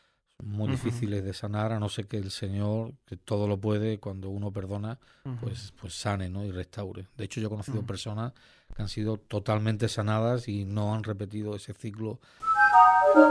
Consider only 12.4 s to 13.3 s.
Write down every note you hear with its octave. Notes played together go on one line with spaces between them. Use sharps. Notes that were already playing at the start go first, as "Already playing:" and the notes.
E6
G#5 G6
F#5 A#5 D#6
F#5
G#4 D5
D#4 C#5 A#5 F6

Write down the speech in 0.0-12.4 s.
muy uh -huh. difíciles de sanar, a no ser que el Señor, que todo lo puede, cuando uno perdona, uh -huh. pues, pues sane ¿no? y restaure. De hecho, yo he conocido uh -huh. personas que han sido totalmente sanadas y no han repetido ese ciclo